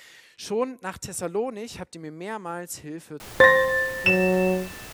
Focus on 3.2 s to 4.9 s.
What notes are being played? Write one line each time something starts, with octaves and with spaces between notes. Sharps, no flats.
C5 A6 A#6
F#3 E7